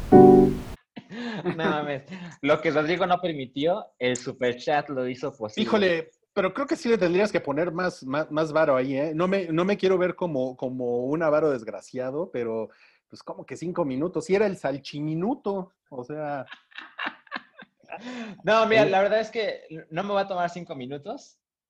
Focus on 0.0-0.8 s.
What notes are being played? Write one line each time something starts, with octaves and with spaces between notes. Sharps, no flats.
D3 G3 B3 F#4